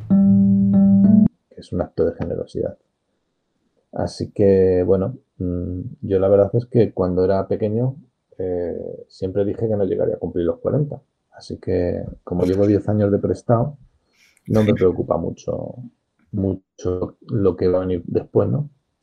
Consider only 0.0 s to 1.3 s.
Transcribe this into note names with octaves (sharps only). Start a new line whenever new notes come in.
G3
G3
A3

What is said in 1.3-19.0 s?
que es un acto de generosidad. Así que, bueno, mm, yo la verdad es que cuando era pequeño eh, siempre dije que no llegaría a cumplir los 40. Así que, como llevo 10 años de prestado, no me preocupa mucho, mucho lo que va a venir después, ¿no?